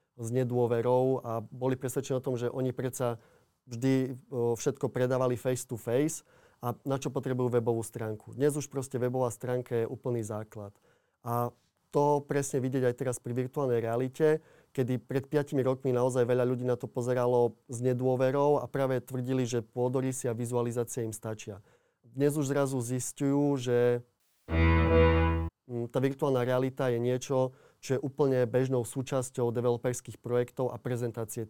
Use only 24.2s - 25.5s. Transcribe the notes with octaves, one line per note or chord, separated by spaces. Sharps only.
E2 E3
E2 E3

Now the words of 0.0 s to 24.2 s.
s nedôverou a boli presvedčení o tom, že oni predsa vždy všetko predávali face to face a na čo potrebujú webovú stránku. Dnes už proste webová stránka je úplný základ. A to presne vidieť aj teraz pri virtuálnej realite, kedy pred 5 rokmi naozaj veľa ľudí na to pozeralo s nedôverou a práve tvrdili, že pôdorysy a vizualizácia im stačia. Dnes už zrazu zistujú, že